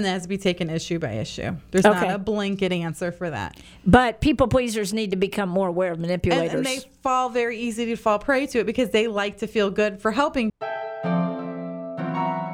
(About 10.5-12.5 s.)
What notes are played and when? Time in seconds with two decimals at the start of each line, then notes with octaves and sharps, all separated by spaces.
10.61 A4 E5 G5 G#5
11.03 F3 C4 A4 C5 D5
11.39 E5
11.97 E3 F#3 B3 C4 F4
12.14 E5 F#5 A#5 C#6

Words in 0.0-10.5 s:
that has to be taken issue by issue. There's Okay. not a blanket answer for that. But people pleasers need to become more aware of And, manipulators. and they fall very easy to fall prey to it because they like to feel good for helping